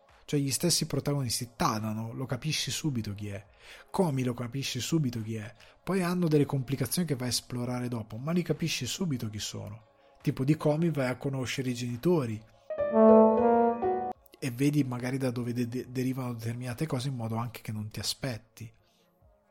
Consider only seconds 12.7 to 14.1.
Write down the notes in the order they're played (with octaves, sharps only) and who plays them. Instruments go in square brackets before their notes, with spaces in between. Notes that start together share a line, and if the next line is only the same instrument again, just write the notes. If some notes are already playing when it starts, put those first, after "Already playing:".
Already playing: [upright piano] D#5
D5
[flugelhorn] A3
[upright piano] B4
[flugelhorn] A#3 [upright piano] B4
[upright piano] F#4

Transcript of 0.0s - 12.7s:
Cioè gli stessi protagonisti, Tadano, lo capisci subito chi è. Komi lo capisci subito chi è. Poi hanno delle complicazioni che vai a esplorare dopo, ma li capisci subito chi sono. Tipo di Komi vai a conoscere i genitori